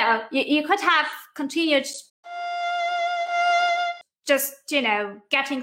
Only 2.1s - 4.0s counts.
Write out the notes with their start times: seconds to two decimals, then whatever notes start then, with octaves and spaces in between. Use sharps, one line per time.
2.29 F5
3.29 F5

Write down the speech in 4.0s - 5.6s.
just you know getting